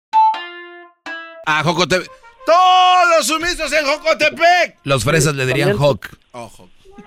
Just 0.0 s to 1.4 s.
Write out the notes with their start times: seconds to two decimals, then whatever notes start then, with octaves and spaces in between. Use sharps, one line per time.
0.13 A4
0.34 F4
1.06 E4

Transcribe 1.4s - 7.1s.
Ah, Jocotepec. Todos sumisos en Jocotepec. Los fresas le dirían Joc. Oh,